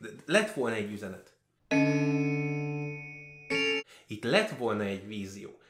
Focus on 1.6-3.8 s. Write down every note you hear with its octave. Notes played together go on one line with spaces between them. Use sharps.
D3 C#4 D#5 C#7 D#7
C#4 A4 C#7 D7 F7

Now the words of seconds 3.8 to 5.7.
Itt lett volna egy vízió.